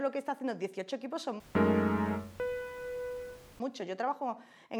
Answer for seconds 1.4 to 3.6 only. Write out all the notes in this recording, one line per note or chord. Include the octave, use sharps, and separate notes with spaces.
F#2 G#3 A3 D#4 A#4
B4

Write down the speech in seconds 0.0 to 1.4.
lo que está haciendo. 18 equipos son